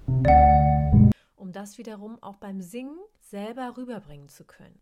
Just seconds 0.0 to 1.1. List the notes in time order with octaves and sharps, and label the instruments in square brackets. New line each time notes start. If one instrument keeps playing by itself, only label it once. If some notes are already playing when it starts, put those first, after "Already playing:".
[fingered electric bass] C3
[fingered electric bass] D2 [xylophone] D5 F#5
[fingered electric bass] G2 B2 G#3